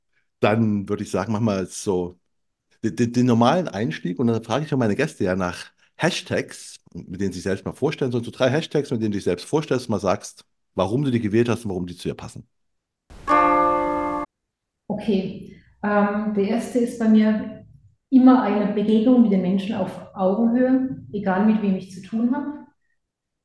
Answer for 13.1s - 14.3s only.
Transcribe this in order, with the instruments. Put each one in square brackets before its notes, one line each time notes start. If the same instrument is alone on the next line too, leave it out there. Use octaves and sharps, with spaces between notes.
[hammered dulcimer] F3 D4 C#5